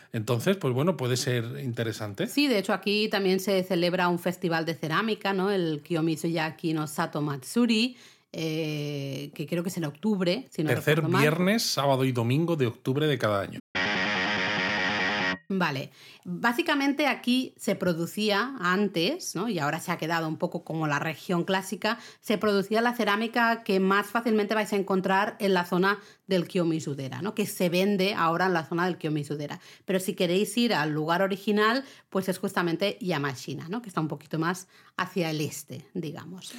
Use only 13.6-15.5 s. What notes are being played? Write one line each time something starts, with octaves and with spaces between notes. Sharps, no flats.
F#2
G#2
F#2
G#2
F#2
G#2
F#2
G#2
F#2
G#2
F#2
G#2
F#2
G#2
F#2